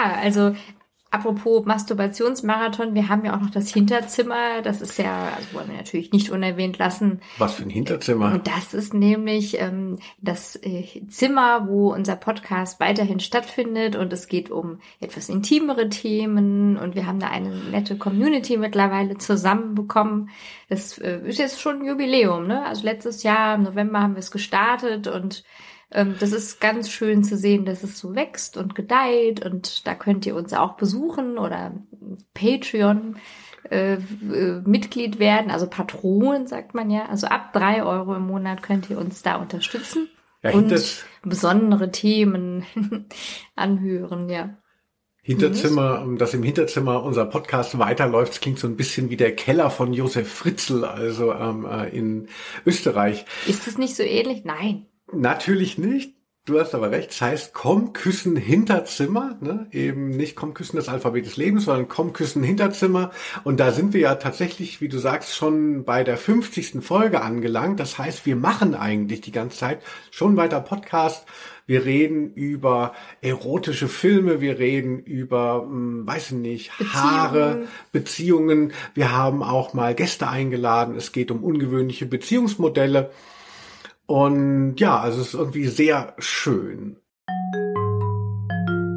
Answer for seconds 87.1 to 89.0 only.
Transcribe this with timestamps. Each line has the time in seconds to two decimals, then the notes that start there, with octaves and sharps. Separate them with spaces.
87.28 F#3
87.53 G#4
87.76 G#2
88.01 B5
88.50 F3
88.68 F4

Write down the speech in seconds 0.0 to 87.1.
also Apropos Masturbationsmarathon, wir haben ja auch noch das Hinterzimmer. Das ist ja, also wollen wir natürlich nicht unerwähnt lassen. Was für ein Hinterzimmer? Und das ist nämlich ähm, das äh, Zimmer, wo unser Podcast weiterhin stattfindet. Und es geht um etwas intimere Themen. Und wir haben da eine nette Community mittlerweile zusammenbekommen. Das äh, ist jetzt schon ein Jubiläum, ne? Also letztes Jahr im November haben wir es gestartet und ähm, das ist ganz schön zu sehen, dass es so wächst und gedeiht und da könnt ihr uns auch besuchen oder Patreon äh, äh, Mitglied werden, also Patron sagt man ja. Also ab drei Euro im Monat könnt ihr uns da unterstützen Ja, und besondere Themen anhören, ja. Hinterzimmer, um das im Hinterzimmer unser Podcast weiterläuft, das klingt so ein bisschen wie der Keller von Josef Fritzl, also ähm, äh, in Österreich. Ist es nicht so ähnlich? Nein. Natürlich nicht. Du hast aber recht. Es heißt Komm, küssen, Hinterzimmer. Ne? Eben nicht Komm, küssen, das Alphabet des Lebens, sondern Komm, küssen, Hinterzimmer. Und da sind wir ja tatsächlich, wie du sagst, schon bei der 50. Folge angelangt. Das heißt, wir machen eigentlich die ganze Zeit schon weiter Podcast. Wir reden über erotische Filme, wir reden über, hm, weiß ich nicht, Haare, Beziehungen. Wir haben auch mal Gäste eingeladen. Es geht um ungewöhnliche Beziehungsmodelle. Und ja, also es ist irgendwie sehr schön.